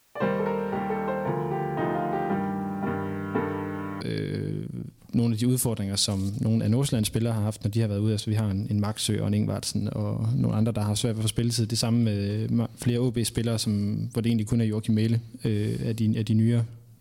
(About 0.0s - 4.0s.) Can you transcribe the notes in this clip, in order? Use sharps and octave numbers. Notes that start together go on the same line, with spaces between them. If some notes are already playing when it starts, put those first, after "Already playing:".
D5
D#2 D#3 G3 C5
A4
A#4
D#2 D#3 G3 G4
A4
C5
D2 D3 F3 A#4
G4
D2 D3 F3 D#4
F4
G4
G2 D#3 G3 G4
G2 D#3 G3
G2 D#3 G3 A4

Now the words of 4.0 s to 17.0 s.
øh, nogle af de udfordringer, som nogle af Nordsjællands spillere har haft, når de har været ude. Altså, vi har en, en Maxø og en Ingvartsen og nogle andre, der har svært ved at få spilletid. Det samme med flere OB-spillere, som, hvor det egentlig kun er Joachim Mæle øh, af, de, af de nyere